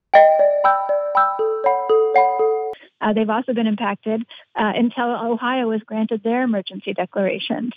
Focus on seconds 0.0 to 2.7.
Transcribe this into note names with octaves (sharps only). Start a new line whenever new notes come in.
D#5 G5
D5
G5 B5 E6 G6
D5
G5 B5 E6 G6
A4
C#5 F#5 B5
A4
C#5 F#5 B5
A4